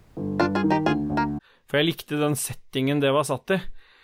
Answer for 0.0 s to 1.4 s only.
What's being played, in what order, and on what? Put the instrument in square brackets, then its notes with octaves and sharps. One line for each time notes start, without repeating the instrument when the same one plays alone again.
[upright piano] G1
[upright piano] G2 [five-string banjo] D4 F4
[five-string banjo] F4 G#4
[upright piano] D#3
[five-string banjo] D#4 G4
[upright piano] D2 [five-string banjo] F4 G#4
[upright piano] D2
[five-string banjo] A#3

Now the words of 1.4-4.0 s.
For jeg likte den settingen det var satt i.